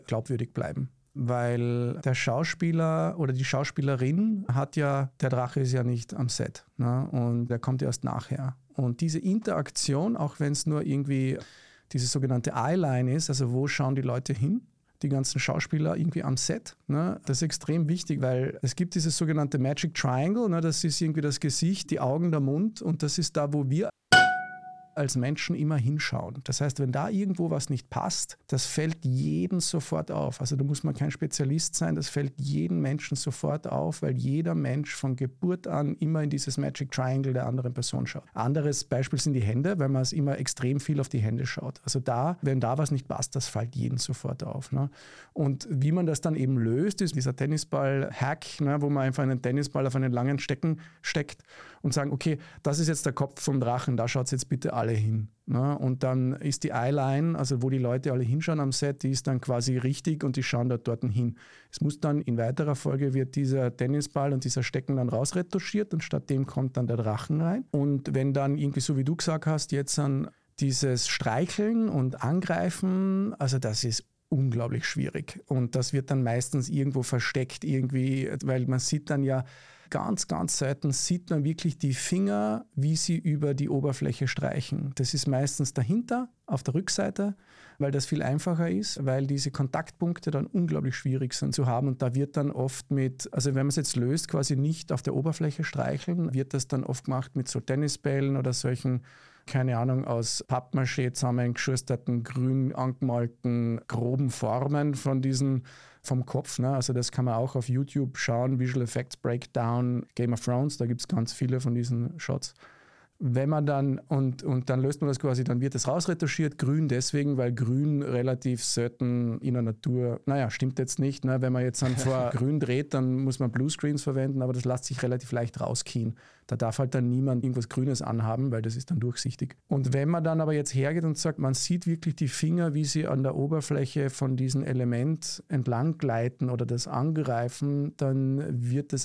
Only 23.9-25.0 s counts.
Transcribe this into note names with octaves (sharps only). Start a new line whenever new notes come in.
F#5